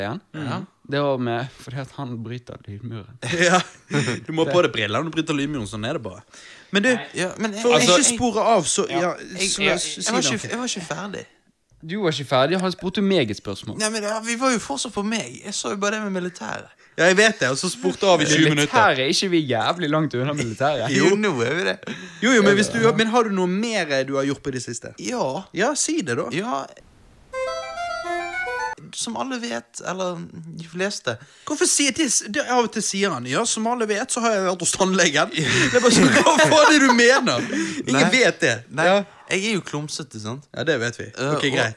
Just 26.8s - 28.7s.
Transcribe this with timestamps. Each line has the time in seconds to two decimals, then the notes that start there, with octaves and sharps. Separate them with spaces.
27.33 C5
27.47 E5
27.62 G5
27.76 F5
27.89 E5
28.04 F4
28.20 G5
28.33 F#5
28.47 B4
28.59 A5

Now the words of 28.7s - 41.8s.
som alle vet, eller de fleste Hvorfor sier det, det Av og til sier han ja, som alle vet, så har jeg vært hos tannlegen. Det er bare sånn, Hva faen er det du mener? Ingen Nei. vet det. Nei, Ja. jeg er jo klumsete, sant? ja, det vet vi. Eh, Ok, Greit.